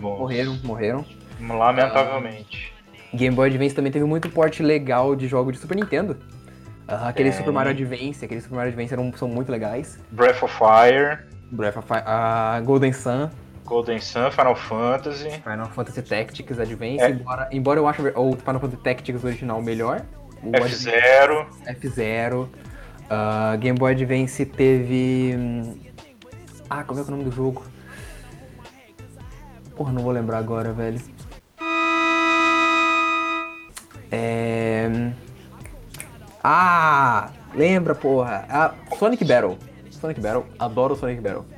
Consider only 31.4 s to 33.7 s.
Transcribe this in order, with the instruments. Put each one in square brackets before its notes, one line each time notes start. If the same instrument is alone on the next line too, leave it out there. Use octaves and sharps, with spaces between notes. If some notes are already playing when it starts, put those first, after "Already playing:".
[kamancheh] E4 D#6